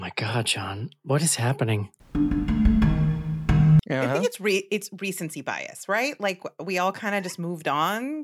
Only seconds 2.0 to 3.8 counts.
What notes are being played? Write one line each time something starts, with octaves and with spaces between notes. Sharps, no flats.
D4
D4
A3
A3
D#3
D#3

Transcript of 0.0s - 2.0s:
my god, John, what is happening?